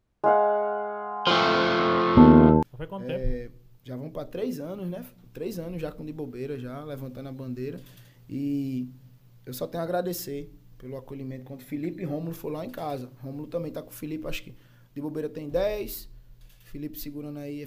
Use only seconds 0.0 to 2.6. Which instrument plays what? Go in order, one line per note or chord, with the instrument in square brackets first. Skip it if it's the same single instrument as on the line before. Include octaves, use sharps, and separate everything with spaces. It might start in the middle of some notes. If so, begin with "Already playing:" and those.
[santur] G#3 F5 F#5
[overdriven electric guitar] F3 A3 [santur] C5 G5
[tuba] D#2 [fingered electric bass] B3 [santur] A5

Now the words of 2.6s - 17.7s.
Foi quanto tempo? Já vão para três anos, né? Três anos já com de bobeira, já levantando a bandeira. E eu só tenho a agradecer pelo acolhimento quando Felipe e Rômulo foram lá em casa. Rômulo também tá com o Felipe, acho que de bobeira tem 10. Felipe segurando aí.